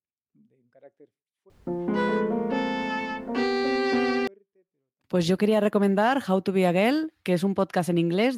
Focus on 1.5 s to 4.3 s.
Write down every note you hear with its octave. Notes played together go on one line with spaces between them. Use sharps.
F3
G#3
B4
A3
A#3
C4 A4
A#3
B3 G4
C4
B3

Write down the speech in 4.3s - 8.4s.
Pues yo quería recomendar How to Be a Girl, que es un podcast en inglés